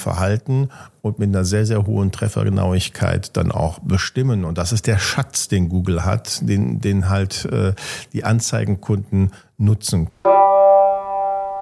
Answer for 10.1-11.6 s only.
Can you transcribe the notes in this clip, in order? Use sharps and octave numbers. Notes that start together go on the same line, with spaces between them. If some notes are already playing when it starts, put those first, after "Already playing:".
G3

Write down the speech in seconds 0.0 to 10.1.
Verhalten und mit einer sehr, sehr hohen Treffergenauigkeit dann auch bestimmen. Und das ist der Schatz, den Google hat, den, den halt äh, die Anzeigenkunden nutzen